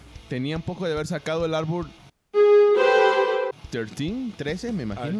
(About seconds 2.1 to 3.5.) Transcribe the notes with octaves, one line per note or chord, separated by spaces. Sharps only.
G#4
G4 A4 B4 C5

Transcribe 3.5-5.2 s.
13, 13, me Ah, imagino.